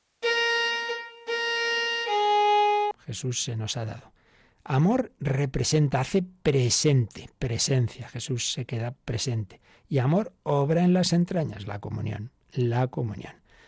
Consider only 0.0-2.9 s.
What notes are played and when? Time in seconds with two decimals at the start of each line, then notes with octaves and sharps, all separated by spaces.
0.23 A#4
1.28 A#4
2.08 G#4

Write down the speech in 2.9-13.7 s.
Jesús se nos ha dado. Amor representa, hace presente, presencia. Jesús se queda presente. Y amor obra en las entrañas, la comunión, la comunión.